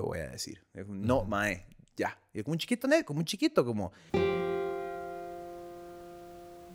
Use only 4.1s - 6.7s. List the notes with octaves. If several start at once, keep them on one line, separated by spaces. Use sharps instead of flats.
F3 G4